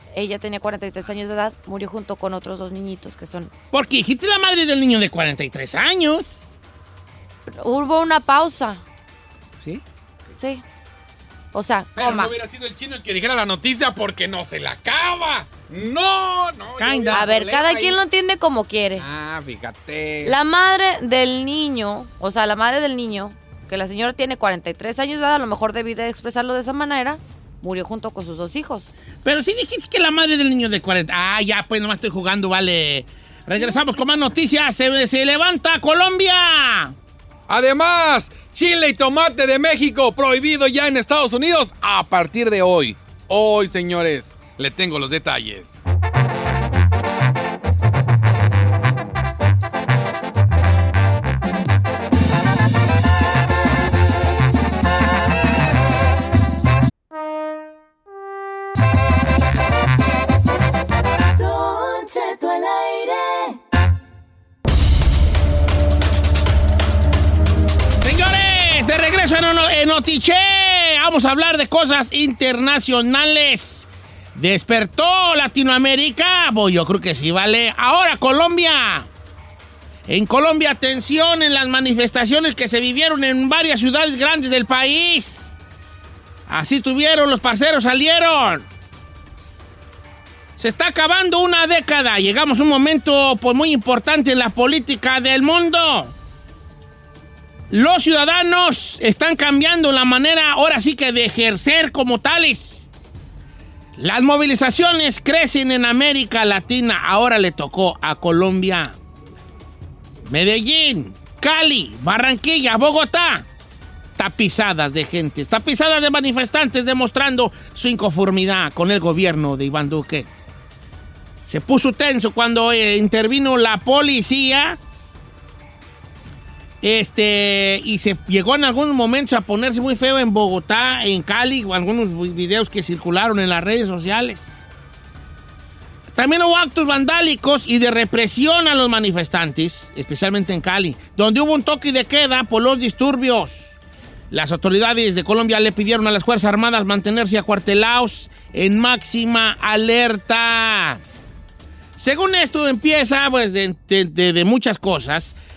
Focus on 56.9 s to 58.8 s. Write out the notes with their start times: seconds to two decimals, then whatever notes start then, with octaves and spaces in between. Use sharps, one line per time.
57.14 D#4
58.08 G4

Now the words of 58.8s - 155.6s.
Notiche. Vamos a hablar de cosas internacionales. ¿Despertó Latinoamérica? Pues yo creo que sí, vale. Ahora Colombia. En Colombia, tensión en las manifestaciones que se vivieron en varias ciudades grandes del país. Así tuvieron, los parceros salieron. Se está acabando una década. Llegamos a un momento pues, muy importante en la política del mundo. Los ciudadanos están cambiando la manera, ahora sí que de ejercer como tales. Las movilizaciones crecen en América Latina. Ahora le tocó a Colombia. Medellín, Cali, Barranquilla, Bogotá. Tapizadas de gente, tapizadas de manifestantes demostrando su inconformidad con el gobierno de Iván Duque. Se puso tenso cuando eh, intervino la policía este, y se llegó en algunos momentos a ponerse muy feo en Bogotá, en Cali, algunos videos que circularon en las redes sociales. También hubo actos vandálicos y de represión a los manifestantes, especialmente en Cali, donde hubo un toque de queda por los disturbios. Las autoridades de Colombia le pidieron a las Fuerzas Armadas mantenerse acuartelados en máxima alerta. Según esto empieza pues de- de- de muchas cosas.